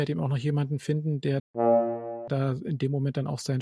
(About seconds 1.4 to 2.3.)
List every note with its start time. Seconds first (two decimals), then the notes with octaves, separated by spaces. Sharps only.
1.57 A#2